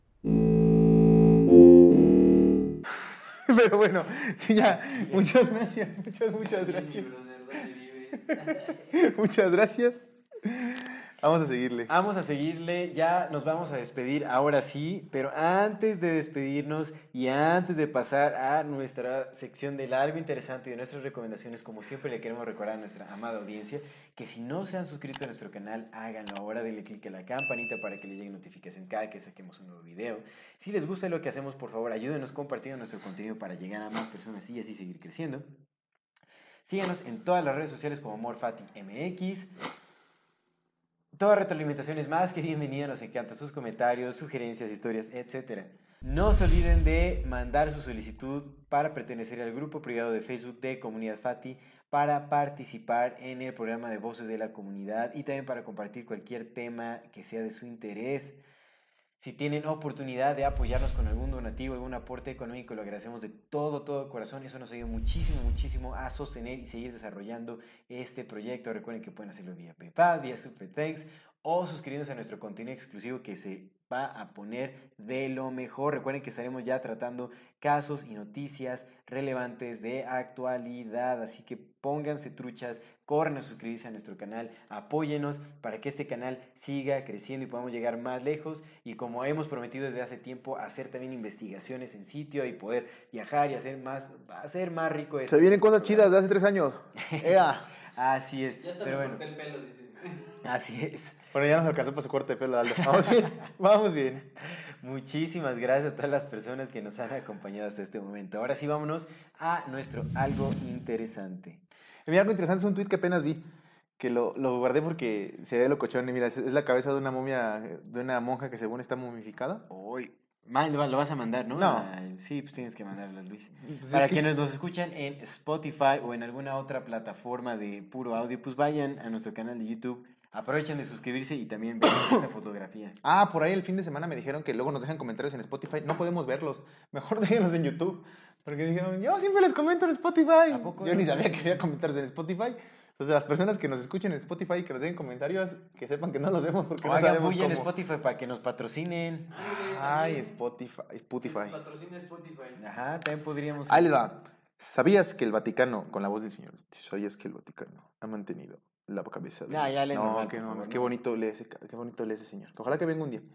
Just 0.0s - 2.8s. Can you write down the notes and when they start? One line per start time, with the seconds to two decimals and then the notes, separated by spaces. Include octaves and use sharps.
0.25 A1
1.47 F2
1.89 D#1